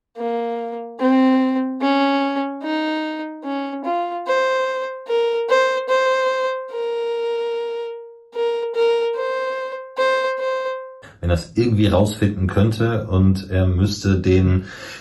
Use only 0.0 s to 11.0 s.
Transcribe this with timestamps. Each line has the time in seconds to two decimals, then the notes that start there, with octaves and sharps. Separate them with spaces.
0.17 A#3
0.99 C4
1.80 C#4
2.63 D#4
3.44 C#4
3.85 F4
4.26 C5
5.07 A#4
5.49 C5
5.89 C5
6.71 A#4
8.34 A#4
8.75 A#4
9.16 C5
9.97 C5
10.39 C5